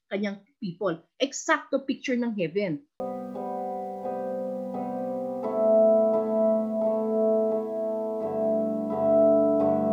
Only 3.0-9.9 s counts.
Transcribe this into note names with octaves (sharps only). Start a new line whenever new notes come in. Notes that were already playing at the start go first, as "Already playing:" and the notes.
Already playing: C3 G3 B3
C3 G3 B3
C3 G3 B3
C3 G3 B3
A3 E4 A4
A3 E4 A4
A3 E4 A4
A3 E4 A4
G2 D3 A3 E4
G2 D3 A3 E4
G2 D3 A3 E4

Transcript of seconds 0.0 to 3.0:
kanyang people. Exacto picture ng heaven.